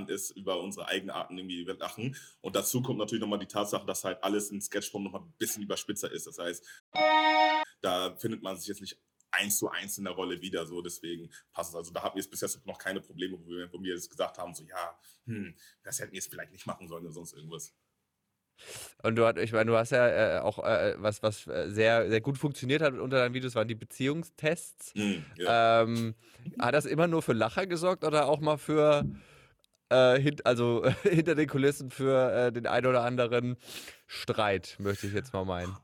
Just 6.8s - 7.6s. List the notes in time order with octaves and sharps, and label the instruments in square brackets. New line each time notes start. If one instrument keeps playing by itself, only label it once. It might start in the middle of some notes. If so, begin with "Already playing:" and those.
[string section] D#4 [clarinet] D#5 [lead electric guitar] F#5